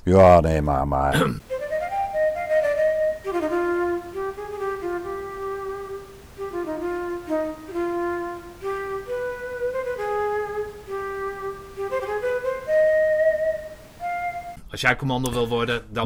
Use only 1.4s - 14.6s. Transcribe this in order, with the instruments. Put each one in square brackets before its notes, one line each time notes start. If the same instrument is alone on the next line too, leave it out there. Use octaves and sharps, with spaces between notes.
[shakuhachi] C5
D5
D#5
F5
G5
D#5
F5
D#5
D5
D#5
G4
F4
D#4
F4
G4
G#4
G#4
G4
F4
G4
G4
F4
D#4
F4
D#4
G4
F4
G4
B4
C5
B4
G#4
G4
G4
C5
G4
G#4
B4
C5
D#5
F5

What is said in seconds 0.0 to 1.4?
Ja, nee, maar... maar